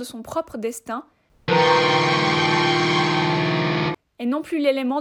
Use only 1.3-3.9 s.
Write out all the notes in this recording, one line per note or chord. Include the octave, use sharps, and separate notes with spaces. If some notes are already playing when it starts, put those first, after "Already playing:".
D#3 F3 A#4 B4 G5 A#5 C6 C#6